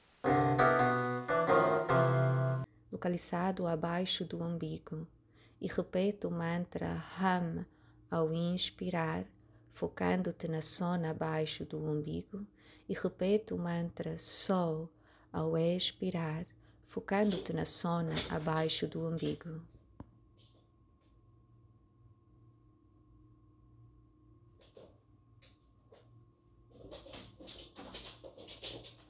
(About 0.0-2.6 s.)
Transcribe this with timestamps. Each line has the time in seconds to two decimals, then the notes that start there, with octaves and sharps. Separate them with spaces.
0.24 C2 G2 D3
0.59 B3 D#4 E4 G4 A4 A#4
0.79 B2 B3
1.29 E3 D4
1.47 F#2 A2 D#3 F3
1.89 F2 C3 E3 F3